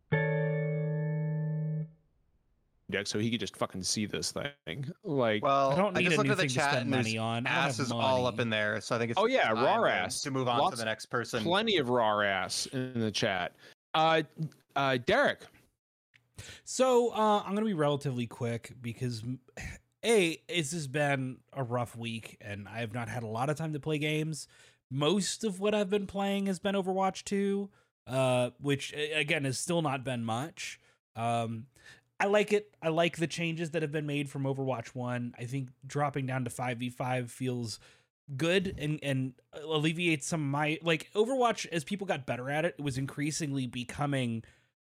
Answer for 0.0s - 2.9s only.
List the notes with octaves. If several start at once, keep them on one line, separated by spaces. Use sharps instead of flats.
D#3 A4 C#5 D5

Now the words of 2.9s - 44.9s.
Deck so he could just fucking see this thing. Like, well, I don't need just a looked new at the to chat spend and money on. Ass have is all up in there, so I think it's Oh, yeah, time raw ass. to move on Lots- to the next person. plenty of raw ass in the chat. Uh, uh, Derek, So uh, I'm gonna be relatively quick because a it's just been a rough week and I have not had a lot of time to play games. Most of what I've been playing has been Overwatch 2, uh, which again has still not been much. Um, I like it. I like the changes that have been made from Overwatch 1. I think dropping down to 5v5 feels good and and alleviates some of my like Overwatch as people got better at it, it was increasingly becoming